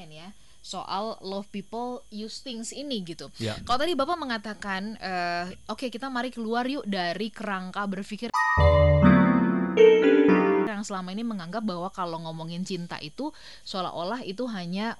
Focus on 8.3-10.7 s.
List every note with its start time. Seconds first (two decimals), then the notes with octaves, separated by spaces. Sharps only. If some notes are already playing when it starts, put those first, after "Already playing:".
8.34 A5 B5 D6 D#6 A#6
8.57 E2 D3 D5 C7
9.02 F#3 A3 B3 C4 E4 F4
9.77 D#4 A4 A#4
10.02 C#4 D4 G4 B4
10.28 F#3 G3 B3 D#4 F4 G4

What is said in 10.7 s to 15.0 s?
yang selama ini menganggap bahwa kalau ngomongin cinta itu seolah-olah itu hanya